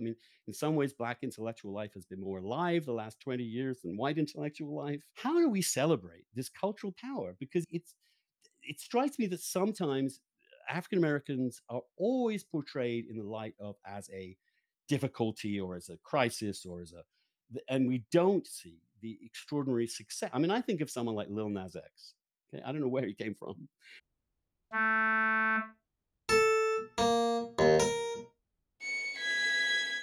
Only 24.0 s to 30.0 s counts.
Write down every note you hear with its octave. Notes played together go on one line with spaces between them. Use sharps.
A3
A4
A#3
D#2
A#4
C#7
G#6 B6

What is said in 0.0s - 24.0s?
I mean, in some ways, Black intellectual life has been more alive the last 20 years than white intellectual life. How do we celebrate this cultural power? Because it's it strikes me that sometimes African Americans are always portrayed in the light of as a difficulty or as a crisis or as a and we don't see the extraordinary success. I mean, I think of someone like Lil Nas X, Okay, I don't know where he came from,